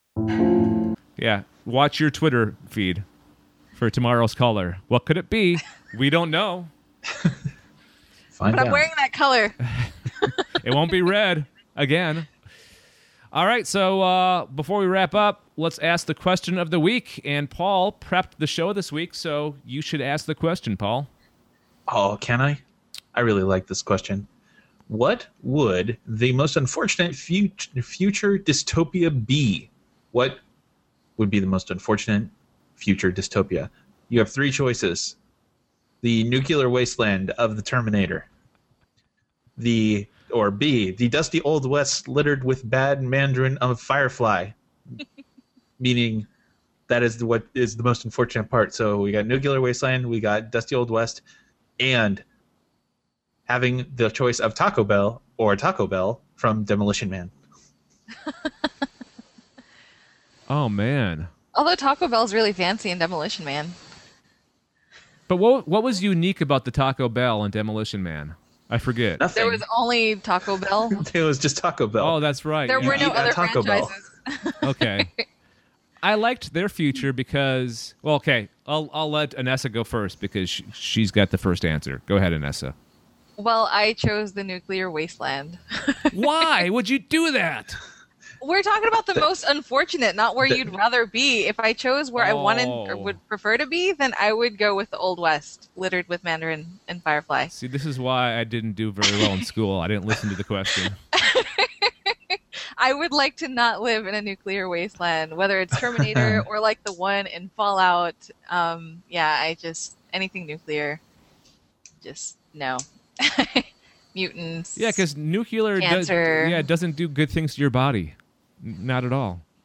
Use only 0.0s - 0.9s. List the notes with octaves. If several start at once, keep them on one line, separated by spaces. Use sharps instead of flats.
A2
F3 A3 C#4 F4
A2